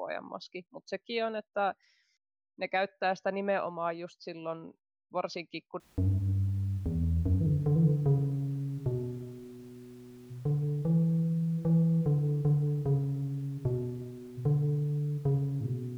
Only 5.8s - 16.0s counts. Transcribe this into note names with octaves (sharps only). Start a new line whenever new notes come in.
F#2
G2
E2
F#2
E3
D3
D3
E3
D3
C#3
B2
D3
E3
E3
D3
D3
C#3
B2
D3
C#3
A2
B2